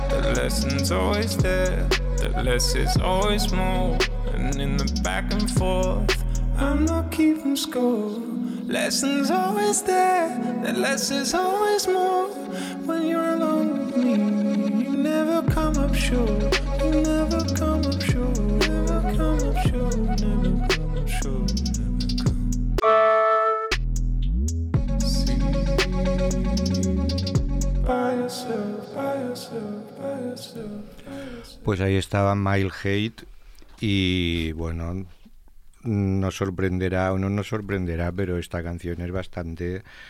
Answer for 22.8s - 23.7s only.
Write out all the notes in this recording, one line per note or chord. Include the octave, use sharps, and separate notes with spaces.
A4 E5 C#6 D6